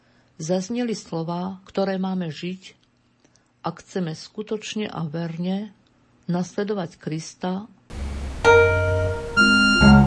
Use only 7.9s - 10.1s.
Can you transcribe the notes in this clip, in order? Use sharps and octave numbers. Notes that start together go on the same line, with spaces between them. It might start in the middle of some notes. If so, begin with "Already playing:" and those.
C#2
F#2 A#4 D#5
G#3 C4 F4 F6
C#2 G#3 F#5 A5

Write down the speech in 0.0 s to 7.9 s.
zazneli slova, ktoré máme žiť, ak chceme skutočne a verne nasledovať Krista